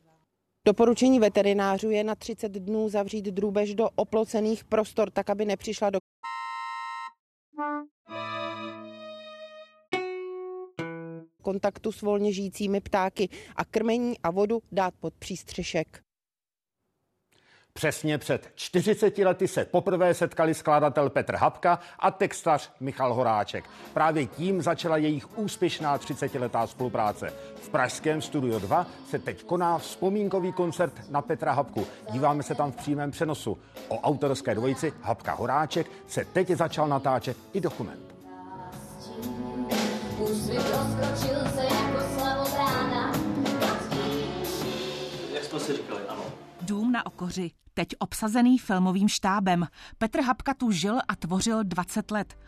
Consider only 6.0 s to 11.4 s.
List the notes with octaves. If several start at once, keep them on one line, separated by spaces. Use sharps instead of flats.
A#5 C6 E6
D4
A2 E4 D5 D#6
D#5
F#4
E3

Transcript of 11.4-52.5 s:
kontaktu s volně žijícími ptáky a krmení a vodu dát pod přístřešek. Přesně před 40 lety se poprvé setkali skladatel Petr Hapka a textař Michal Horáček. Právě tím začala jejich úspěšná 30-letá spolupráce. V pražském Studio 2 se teď koná vzpomínkový koncert na Petra Hapku. Díváme se tam v přímém přenosu. O autorské dvojici Hapka Horáček se teď začal natáčet i dokument. Jak jsme si říkali, ano. Dům na Okoři, teď obsazený filmovým štábem. Petr Hapka tu žil a tvořil 20 let.